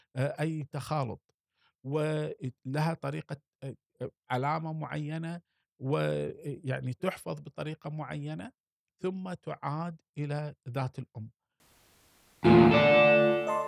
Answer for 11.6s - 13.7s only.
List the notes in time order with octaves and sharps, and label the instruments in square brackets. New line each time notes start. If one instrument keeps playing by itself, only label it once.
[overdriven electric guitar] E2 A#2 [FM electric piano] A3 F4 G#5
[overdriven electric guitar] A4 D5
[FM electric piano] D#5 A5 C6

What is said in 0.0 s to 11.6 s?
آه، أي تخالط. ولها آه، علامة معينة ويعني تحفظ بطريقة معينة ثم تعاد إلى ذات الأم.